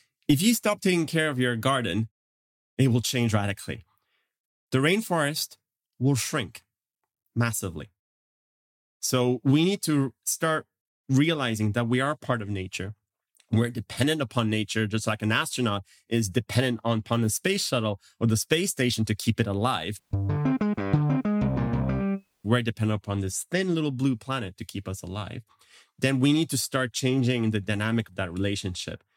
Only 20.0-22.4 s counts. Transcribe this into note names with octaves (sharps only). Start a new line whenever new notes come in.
G2
D3
C4
G#3
G2
D3
C4
G#3
C2
A#2
C2
G3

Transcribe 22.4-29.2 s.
We're dependent upon this thin little blue planet to keep us alive. Then we need to start changing the dynamic of that relationship.